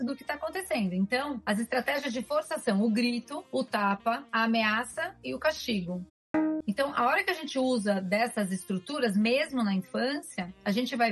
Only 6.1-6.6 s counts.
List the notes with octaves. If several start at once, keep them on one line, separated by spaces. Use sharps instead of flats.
D#4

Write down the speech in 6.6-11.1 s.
Então, a hora que a gente usa dessas estruturas, mesmo na infância, a gente vai